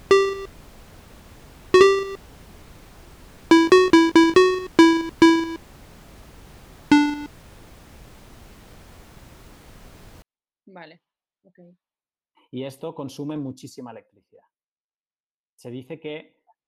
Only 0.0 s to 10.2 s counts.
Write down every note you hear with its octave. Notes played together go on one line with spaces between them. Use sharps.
G4
F#4
G4
E4
F#4
E4
E4
F#4
E4
E4
D4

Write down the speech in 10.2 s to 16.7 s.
Vale, ok. Y esto consume muchísima electricidad. Se dice que,